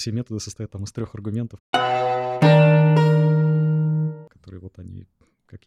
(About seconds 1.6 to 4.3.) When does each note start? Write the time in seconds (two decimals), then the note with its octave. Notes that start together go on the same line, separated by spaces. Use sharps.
1.74 B2 F#5
2.42 D#3 D4 A#4
2.96 A#4